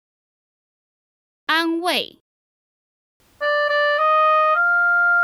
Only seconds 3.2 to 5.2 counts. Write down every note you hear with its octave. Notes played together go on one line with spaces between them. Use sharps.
D5
D5
D#5
F5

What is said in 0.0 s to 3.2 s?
安慰、